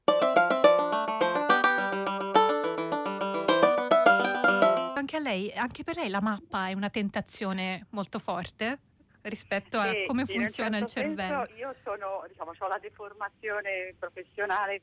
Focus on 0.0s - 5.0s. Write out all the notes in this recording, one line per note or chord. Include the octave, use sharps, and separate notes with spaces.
F3 D5
C4 E5
F3 F5
C4 E5
F3 D5
D4
A3
A3
F3 C5
D4
B3 G4
B3 G4
G3
G3
G3
G3
G3 A4
D4
E3
E3
D4
G3
G3
E3
E3 C5
B3 D5
B3
B3 E5
G3 F5
B3
G5
B3
G3 F5
F3 E5
C4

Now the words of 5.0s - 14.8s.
anche a lei, anche per lei la mappa è una tentazione molto forte rispetto a Sì, come funziona il certo cervello? senso io sono, diciamo, ho la deformazione professionale